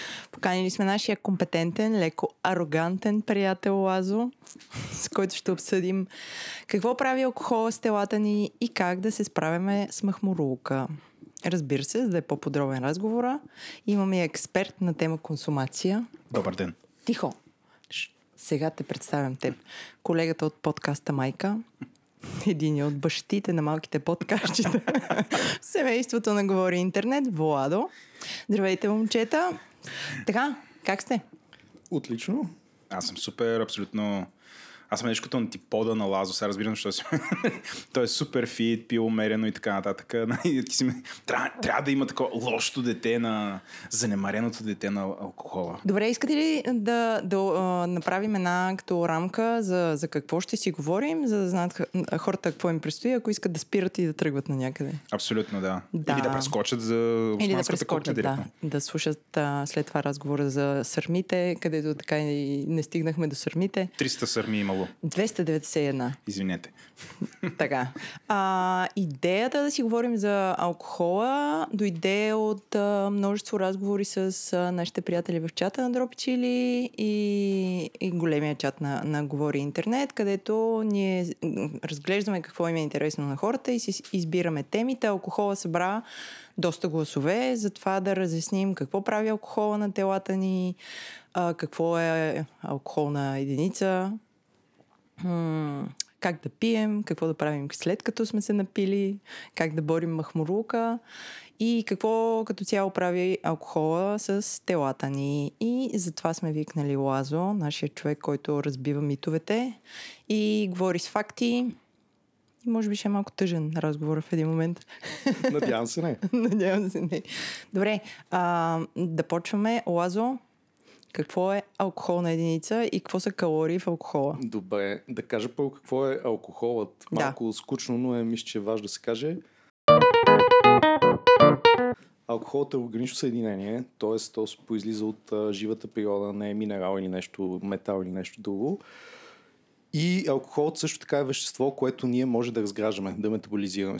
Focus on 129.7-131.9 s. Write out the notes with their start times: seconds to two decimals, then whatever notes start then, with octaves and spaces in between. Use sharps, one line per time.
129.88 D#3 A#3 D5
130.01 B4
130.14 A#4
130.27 D#3 G#3 B3 B4
130.39 B4
130.51 B4
130.64 B2 G#3 B3 G#4
130.83 D#4
131.02 D3 F#3 A#3 B4
131.27 B4
131.40 D3 F3 A#3 D5
131.65 A#4
131.78 B3